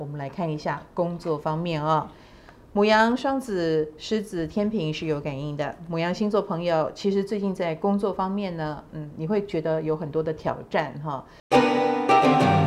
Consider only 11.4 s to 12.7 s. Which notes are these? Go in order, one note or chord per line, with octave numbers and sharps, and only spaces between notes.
B3 C4 D4 G4 A#4 B4
G4 A#4 E5
D#2 D3 C4
G2 A#2 D#3 F#3 G3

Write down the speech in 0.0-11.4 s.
我们来看一下工作方面啊。母羊、双子、狮子、天平是有感应的。母羊星座朋友，其实最近在工作方面呢，嗯，你会觉得有很多的挑战哈。